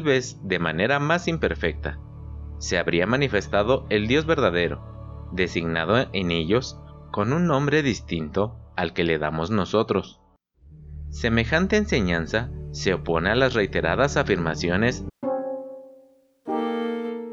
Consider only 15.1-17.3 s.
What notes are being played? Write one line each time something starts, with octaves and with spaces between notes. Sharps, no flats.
C4 C#4
A#3 D#4 G4 A4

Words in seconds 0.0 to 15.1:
vez de manera más imperfecta, se habría manifestado el Dios verdadero, designado en ellos con un nombre distinto al que le damos nosotros. Semejante enseñanza se opone a las reiteradas afirmaciones